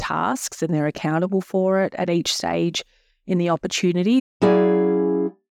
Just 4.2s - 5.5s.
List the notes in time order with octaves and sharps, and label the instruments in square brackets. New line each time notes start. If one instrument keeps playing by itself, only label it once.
[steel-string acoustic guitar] F#3 C#4 E4 G#4 D5 F5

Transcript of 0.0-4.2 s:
tasks and they're accountable for it at each stage in the opportunity.